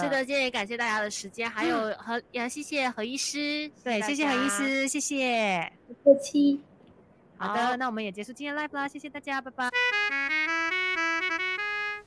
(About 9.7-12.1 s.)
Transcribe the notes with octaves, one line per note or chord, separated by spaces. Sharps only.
B4
G#4
C#4
D#4
E4
F#4
E4
F#4
E4
F#4
G#4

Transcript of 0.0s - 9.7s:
是的，，今天也感谢大家的时间，还有何也谢谢何医师。对，谢谢何医。师，谢谢。不客气。好的，那我们也结束今天 live 啦，谢谢大家，拜拜。